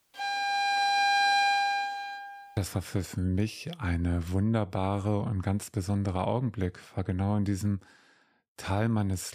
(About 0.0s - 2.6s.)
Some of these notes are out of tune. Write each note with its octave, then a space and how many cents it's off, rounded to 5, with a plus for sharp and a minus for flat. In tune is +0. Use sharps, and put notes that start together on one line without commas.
G5 +40